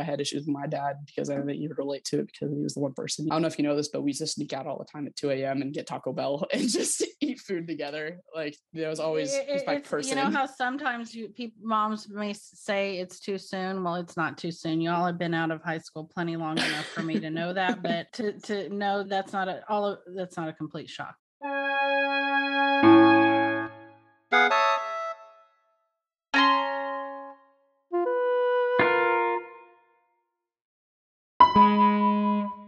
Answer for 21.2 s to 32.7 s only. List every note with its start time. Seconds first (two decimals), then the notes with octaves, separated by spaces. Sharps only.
21.44 C#4 G#5
22.83 A2
24.32 B3 G#4 F5 F#5
24.50 C#5 E5 A5 D#6
24.77 E5
26.34 C#4 A#5 C6
27.93 F4
28.06 B4
28.79 F4 A#4
31.40 B5
31.56 G#3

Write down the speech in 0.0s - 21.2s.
had issues with my dad because I know that you would relate to it because he was the one person. I don't know if you know this, but we used to sneak out all the time at 2 a.m. and get Taco Bell and just eat food together. Like there was always it, my person. You know how sometimes you people moms may say it's too soon. Well, it's not too soon. You all have been out of high school plenty long enough for me to know that, but to to know that's not a all of that's not a complete shock